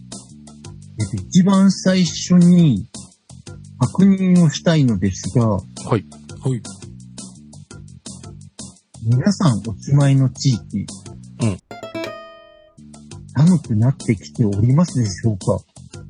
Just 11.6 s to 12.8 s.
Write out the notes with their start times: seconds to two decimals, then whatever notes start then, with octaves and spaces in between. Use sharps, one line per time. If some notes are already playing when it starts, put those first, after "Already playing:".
11.71 F5
11.83 E5
11.95 E4
12.06 D#5